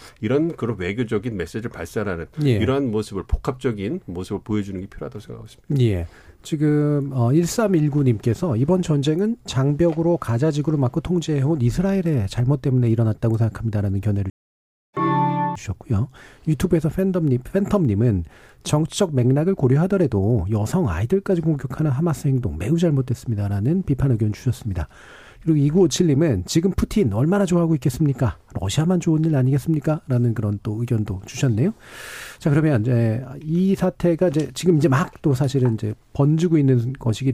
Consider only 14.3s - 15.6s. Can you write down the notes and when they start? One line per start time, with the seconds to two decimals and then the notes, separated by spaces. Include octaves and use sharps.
14.97 C#3 F3 D4 E4 G4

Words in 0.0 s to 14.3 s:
이런 그런 외교적인 메시지를 발산하는 예. 이러한 모습을 복합적인 모습을 보여주는 게 필요하다고 생각하고 있습니다. 예. 지금 어 1319님께서 이번 전쟁은 장벽으로 가자지구를 막고 통제해온 이스라엘의 잘못 때문에 일어났다고 생각합니다라는 견해를